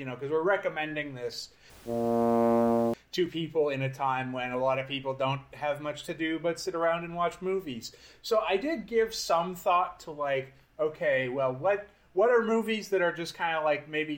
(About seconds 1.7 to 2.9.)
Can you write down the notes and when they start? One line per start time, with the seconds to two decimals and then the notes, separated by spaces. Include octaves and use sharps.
1.88 A#2